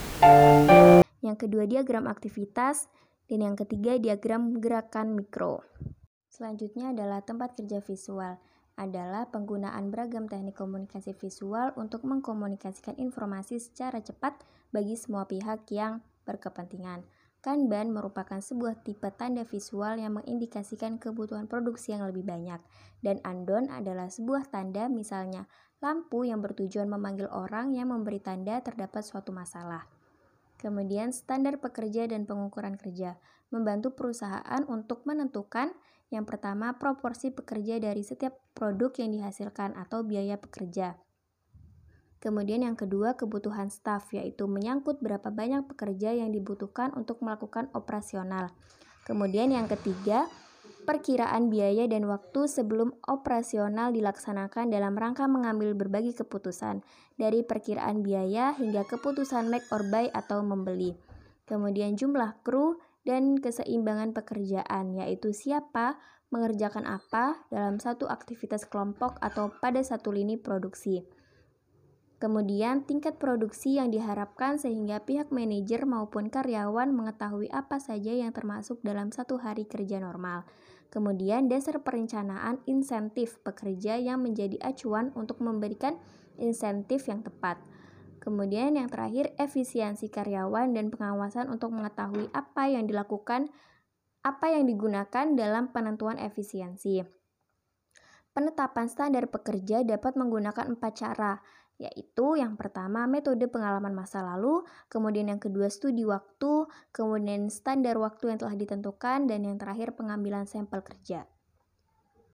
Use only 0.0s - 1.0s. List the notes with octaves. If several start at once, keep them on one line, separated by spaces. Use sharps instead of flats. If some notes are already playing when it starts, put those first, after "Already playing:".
D3 F5 A5
F3 D5 G5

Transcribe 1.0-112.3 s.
yang kedua diagram aktivitas, Dan yang ketiga, diagram gerakan mikro. Selanjutnya adalah tempat kerja visual adalah penggunaan beragam teknik komunikasi visual untuk mengkomunikasikan informasi secara cepat bagi semua pihak yang berkepentingan. Kanban merupakan sebuah tipe tanda visual yang mengindikasikan kebutuhan produksi yang lebih banyak, dan Andon adalah sebuah tanda misalnya lampu yang bertujuan memanggil orang yang memberi tanda terdapat suatu masalah. Kemudian standar pekerja dan pengukuran kerja membantu perusahaan untuk menentukan yang pertama proporsi pekerja dari setiap produk yang dihasilkan atau biaya pekerja. Kemudian yang kedua kebutuhan staf yaitu menyangkut berapa banyak pekerja yang dibutuhkan untuk melakukan operasional. Kemudian yang ketiga perkiraan biaya dan waktu sebelum operasional dilaksanakan dalam rangka mengambil berbagai keputusan, dari perkiraan biaya hingga keputusan make or buy atau membeli. Kemudian jumlah kru dan keseimbangan pekerjaan, yaitu siapa mengerjakan apa dalam satu aktivitas kelompok atau pada satu lini produksi. Kemudian, tingkat produksi yang diharapkan sehingga pihak manajer maupun karyawan mengetahui apa saja yang termasuk dalam satu hari kerja normal. Kemudian, dasar perencanaan insentif pekerja yang menjadi acuan untuk memberikan insentif yang tepat. Kemudian, yang terakhir, efisiensi karyawan dan pengawasan untuk mengetahui apa yang dilakukan, apa yang digunakan dalam penentuan efisiensi. Penetapan standar pekerja dapat menggunakan empat cara, yaitu yang pertama metode pengalaman masa lalu, kemudian yang kedua studi waktu, kemudian standar waktu yang telah ditentukan, dan yang terakhir pengambilan sampel kerja.